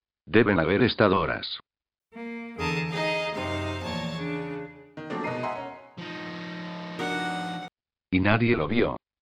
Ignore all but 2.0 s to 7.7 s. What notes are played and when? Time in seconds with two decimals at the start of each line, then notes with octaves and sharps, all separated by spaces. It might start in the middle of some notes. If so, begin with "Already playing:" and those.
2.13 A#3
2.57 E2 D3 G#4 A#4 A5 D#6
2.90 D#4 G#4 D#5 F5
3.35 F#2 C3 D#4 C5 F5
3.83 E2 A#2 F3 C#5 A5
4.17 C#3 D4
4.97 D#3
5.10 F3 F#3 A3 A#3 C4 D4
5.23 B2 G#3 D#4 A#4 C7 D#7
5.43 D#5 E5 F#5 G#5 A#5 C6
5.55 C#4
5.98 F3 D#4
6.99 D4 F#4 A#4 F#5